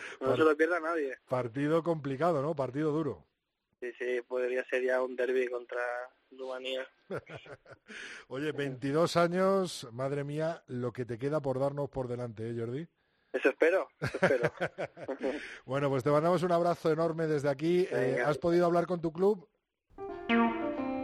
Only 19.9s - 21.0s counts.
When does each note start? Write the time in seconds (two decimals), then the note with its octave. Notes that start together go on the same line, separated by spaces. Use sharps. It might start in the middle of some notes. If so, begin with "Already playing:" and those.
19.98 G4
20.09 F4
20.29 A#3 F4
20.45 E4
20.62 D4
20.78 C4